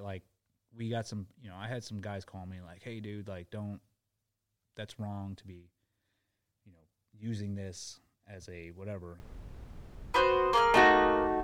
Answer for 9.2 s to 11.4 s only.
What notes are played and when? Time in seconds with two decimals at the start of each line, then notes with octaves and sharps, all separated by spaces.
10.14 B3 F#4 C5
10.53 A#3 G#4 F6
10.74 A3 D#4 F#4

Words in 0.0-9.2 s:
Like, we got some, you know, I had some guys call me like, hey, dude, like, don't, that's wrong to be, you know, using this as a whatever.